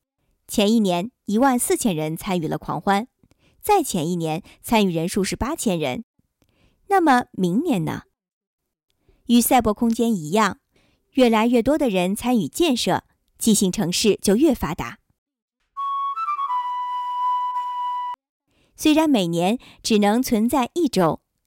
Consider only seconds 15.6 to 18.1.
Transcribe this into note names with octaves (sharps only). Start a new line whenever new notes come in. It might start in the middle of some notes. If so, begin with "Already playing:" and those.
C#6
E6
D6
C#6
B5
B5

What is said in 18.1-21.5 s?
虽然每年只能存在一周，